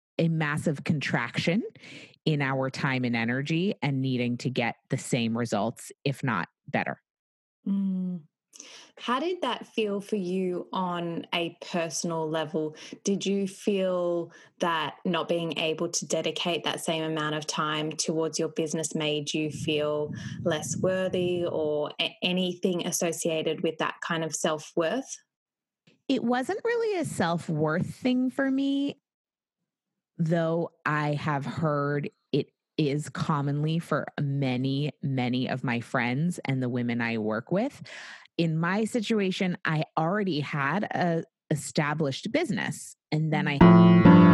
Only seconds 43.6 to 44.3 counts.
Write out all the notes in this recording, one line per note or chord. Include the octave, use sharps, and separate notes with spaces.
A2 F3
G2 F3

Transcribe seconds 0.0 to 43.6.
a massive contraction in our time and energy and needing to get the same results, if not better. Mm. How did that feel for you on a personal level? Did you feel that not being able to dedicate that same amount of time towards your business made you feel less worthy or anything associated with that kind of self worth? It wasn't really a self worth thing for me, though I have heard it is commonly for many, many of my friends and the women I work with in my situation, I already had a established business and then I mm.